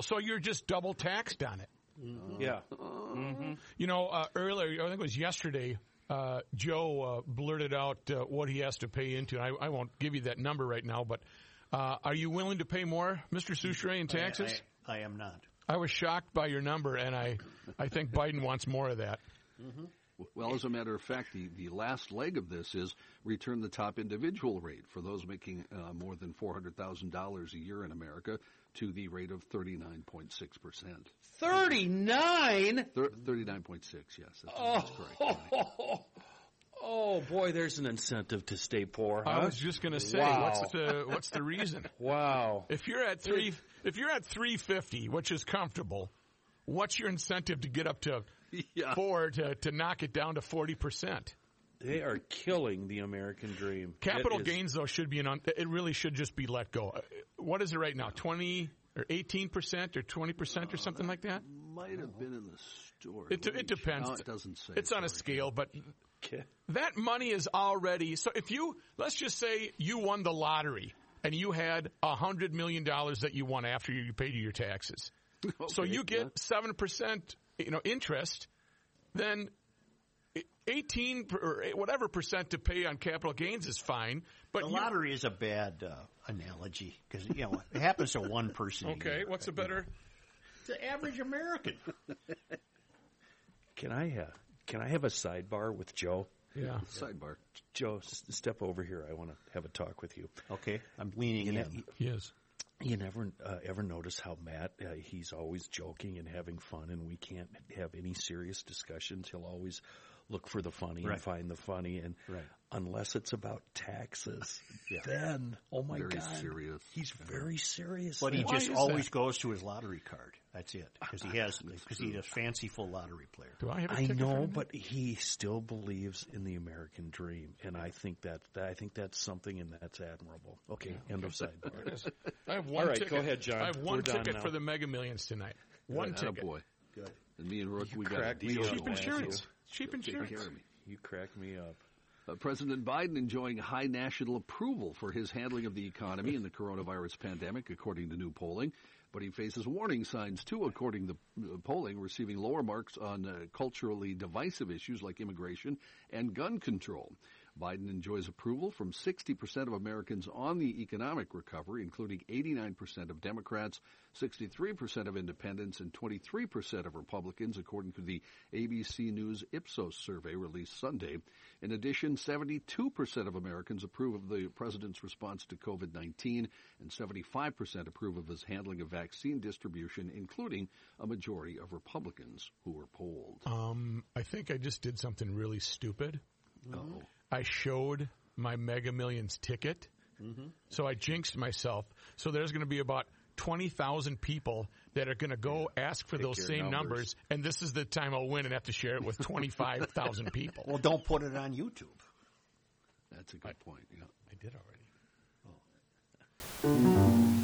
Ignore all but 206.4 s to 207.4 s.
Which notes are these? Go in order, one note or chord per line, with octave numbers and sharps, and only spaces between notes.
D3
B2
F#3
G2
A#2